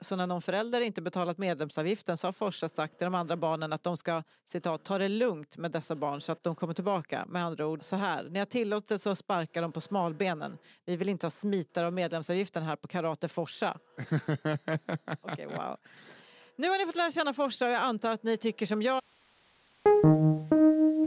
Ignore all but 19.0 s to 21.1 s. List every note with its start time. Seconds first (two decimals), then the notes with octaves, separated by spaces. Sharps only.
19.86 G#4
20.04 D#3
20.52 D#4